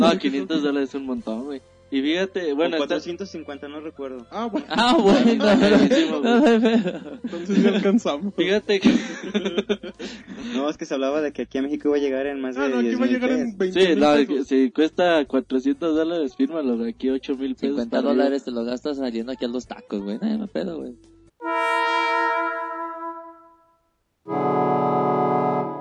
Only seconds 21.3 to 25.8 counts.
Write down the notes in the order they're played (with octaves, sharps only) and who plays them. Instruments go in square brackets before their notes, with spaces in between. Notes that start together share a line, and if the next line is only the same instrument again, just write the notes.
[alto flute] E4 [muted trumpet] A#4
[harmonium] B2 D3 F#3 E4 G#4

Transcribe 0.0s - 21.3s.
No, 500 dólares es un montón, güey. Y fíjate, O bueno, está- 450 no recuerdo Ah, bueno. Ah, bueno. No pedo. Entonces ya alcanzamos. fíjate que... no es que se hablaba de que aquí a México iba a llegar en más de Ah, no, aquí 10 va a llegar pesos. en 20 Sí, mil no, si cuesta 400 dólares, fírmalo, de aquí 8 mil pesos. 50 para arriba. dólares te lo gastas saliendo aquí a los tacos, güey. No hay pedo, güey.